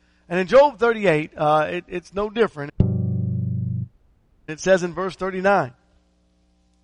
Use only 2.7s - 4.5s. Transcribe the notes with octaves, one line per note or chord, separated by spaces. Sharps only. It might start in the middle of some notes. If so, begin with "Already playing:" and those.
G2 B2 F3 G3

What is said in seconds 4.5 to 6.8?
It says in verse 39,